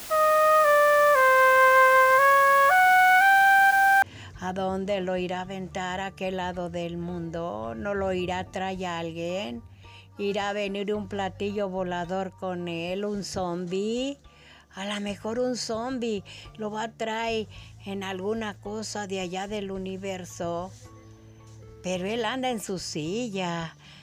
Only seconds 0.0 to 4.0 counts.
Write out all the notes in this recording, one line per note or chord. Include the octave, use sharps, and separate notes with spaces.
D#5
D5
C5
C#5
F#5
G5
G5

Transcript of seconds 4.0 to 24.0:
¿A dónde lo irá a aventar a qué lado del mundo? ¿No lo irá a traer alguien? ¿Irá a venir un platillo volador con él, un zombie? A lo mejor un zombie lo va a traer en alguna cosa de allá del universo. Pero él anda en su silla